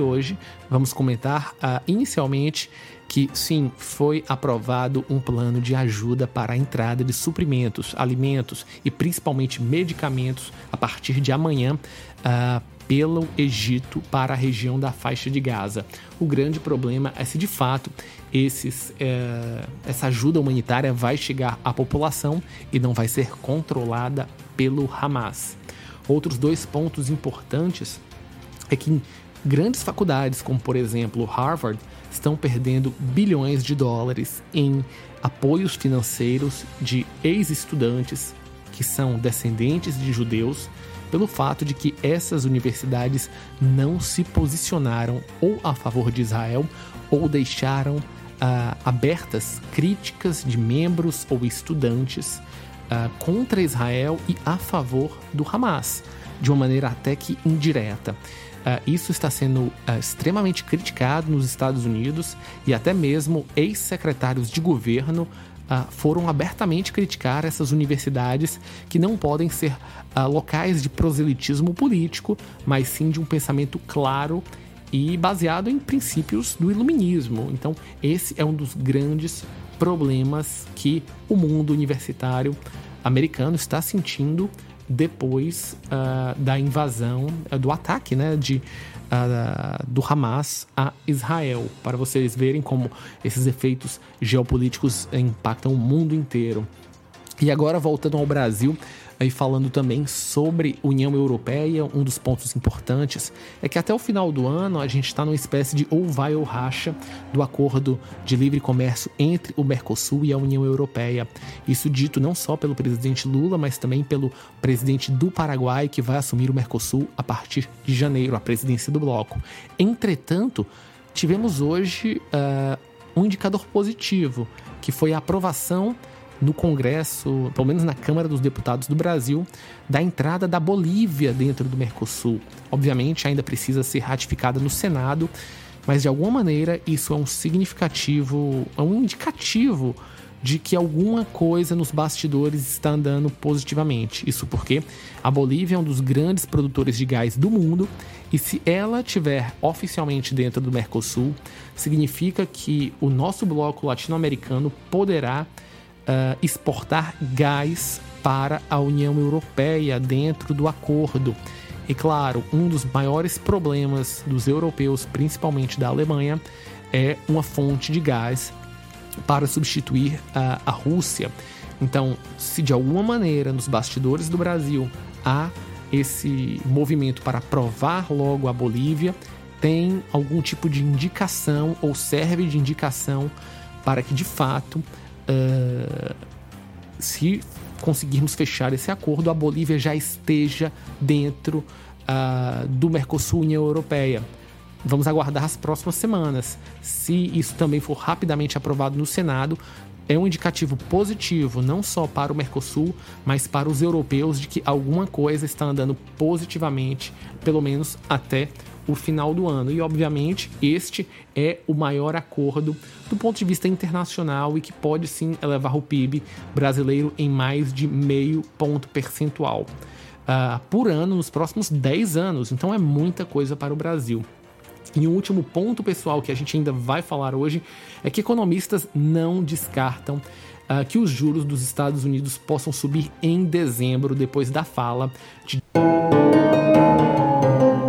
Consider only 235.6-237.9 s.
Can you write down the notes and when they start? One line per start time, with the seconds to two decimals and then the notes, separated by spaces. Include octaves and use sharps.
235.75 E3
236.12 D3
236.33 D#4
236.53 D#5
236.74 D#2
236.98 D3
237.17 C#3
237.42 C3
237.60 C4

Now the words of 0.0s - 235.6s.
hoje vamos comentar uh, inicialmente que sim, foi aprovado um plano de ajuda para a entrada de suprimentos, alimentos e principalmente medicamentos a partir de amanhã. Uh, pelo Egito para a região da faixa de Gaza. O grande problema é se de fato esses, é, essa ajuda humanitária vai chegar à população e não vai ser controlada pelo Hamas. Outros dois pontos importantes é que grandes faculdades, como por exemplo Harvard, estão perdendo bilhões de dólares em apoios financeiros de ex-estudantes que são descendentes de judeus pelo fato de que essas universidades não se posicionaram ou a favor de Israel ou deixaram uh, abertas críticas de membros ou estudantes uh, contra Israel e a favor do Hamas, de uma maneira até que indireta. Uh, isso está sendo uh, extremamente criticado nos Estados Unidos e até mesmo ex-secretários de governo uh, foram abertamente criticar essas universidades que não podem ser locais de proselitismo político, mas sim de um pensamento claro e baseado em princípios do iluminismo. Então, esse é um dos grandes problemas que o mundo universitário americano está sentindo depois uh, da invasão, uh, do ataque né, de, uh, do Hamas a Israel, para vocês verem como esses efeitos geopolíticos impactam o mundo inteiro. E agora, voltando ao Brasil, aí falando também sobre União Europeia, um dos pontos importantes é que até o final do ano a gente está numa espécie de ou vai ou racha do acordo de livre comércio entre o Mercosul e a União Europeia. Isso dito não só pelo presidente Lula, mas também pelo presidente do Paraguai, que vai assumir o Mercosul a partir de janeiro, a presidência do bloco. Entretanto, tivemos hoje uh, um indicador positivo, que foi a aprovação no Congresso, pelo menos na Câmara dos Deputados do Brasil, da entrada da Bolívia dentro do Mercosul. Obviamente, ainda precisa ser ratificada no Senado, mas de alguma maneira isso é um significativo, é um indicativo de que alguma coisa nos bastidores está andando positivamente. Isso porque a Bolívia é um dos grandes produtores de gás do mundo e se ela tiver oficialmente dentro do Mercosul, significa que o nosso bloco latino-americano poderá uh, exportar gás para a União Europeia dentro do acordo. E claro, um dos maiores problemas dos europeus, principalmente da Alemanha, é uma fonte de gás para substituir a, a Rússia. Então, se de alguma maneira nos bastidores do Brasil há esse movimento para aprovar logo a Bolívia, tem algum tipo de indicação ou serve de indicação para que de fato uh, se conseguirmos fechar esse acordo, a Bolívia já esteja dentro uh, do Mercosul União Europeia. Vamos aguardar as próximas semanas. Se isso também for rapidamente aprovado no Senado, é um indicativo positivo não só para o Mercosul, mas para os europeus de que alguma coisa está andando positivamente, pelo menos até o final do ano. E, obviamente, este é o maior acordo do ponto de vista internacional e que pode sim elevar o PIB brasileiro em mais de meio ponto percentual uh, por ano nos próximos 10 anos. Então, é muita coisa para o Brasil. E um último ponto, pessoal, que a gente ainda vai falar hoje é que economistas não descartam uh, que os juros dos Estados Unidos possam subir em dezembro, depois da fala de